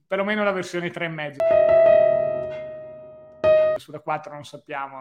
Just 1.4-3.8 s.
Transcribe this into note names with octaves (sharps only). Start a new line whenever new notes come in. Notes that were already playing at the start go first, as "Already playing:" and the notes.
Already playing: E5
D#5
E5
D#5
D#5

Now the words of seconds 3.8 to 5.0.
sulla 4 non sappiamo,